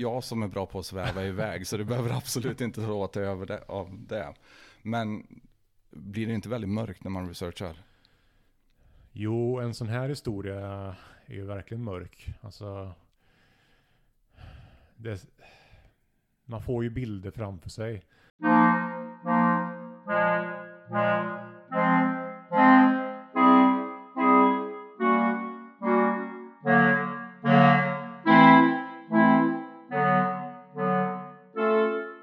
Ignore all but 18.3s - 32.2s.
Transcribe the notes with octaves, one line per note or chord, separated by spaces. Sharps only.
F3 A#3 D#4
F3 A#3 D#4
A#2 F3 G#3
A#2 F3 G#3
F3 G#3 C4
F3 G#3 C4
G3 C4 E4 G#4
G3 C4 E4 G#4
G3 A#3 C#4 F#4
G3 A#3 C#4 F#4
D3 F#3 A#3
D3 F#3 A#3
E3 A3 C4 E4
E3 A3 C4 E4
D3 F#3 B3
D3 F#3 B3
A3 C#4 F4 A4